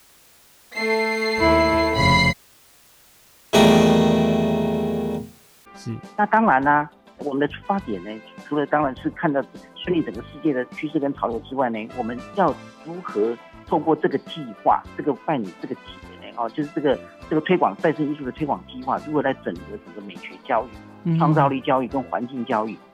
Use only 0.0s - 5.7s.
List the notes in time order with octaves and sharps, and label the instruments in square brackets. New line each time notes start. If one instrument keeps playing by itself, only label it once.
[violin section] A3 C7
[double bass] D#2 E4
[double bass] F1 C#3 [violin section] B5 C7
[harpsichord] E2 A#2 D#3 G3 A3 A#5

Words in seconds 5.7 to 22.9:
是，那当然呢。我们的出发点呢，除了当然是看到顺应整个世界的趋势跟潮流之外呢，我们要如何透过这个计划、这个办理这个节呢？哦，就是这个这个推广再生艺术的推广计划，如何来整合整个美学教育、创造力教育跟环境教育，